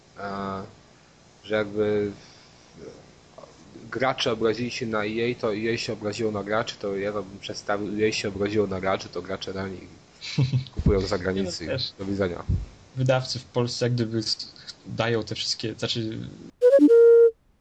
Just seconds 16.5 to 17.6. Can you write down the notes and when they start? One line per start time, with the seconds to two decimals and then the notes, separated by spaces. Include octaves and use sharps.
16.62 B4
16.71 C#5
16.80 D4
16.89 A#4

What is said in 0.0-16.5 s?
e, że jakby gracze obrazili się na EA, to EA się obraziło na graczy, to ja bym przedstawił, EA się obraziło na graczy, to gracze na nich kupują z zagranicy. No Do widzenia. Wydawcy w Polsce jak gdyby dają te wszystkie, znaczy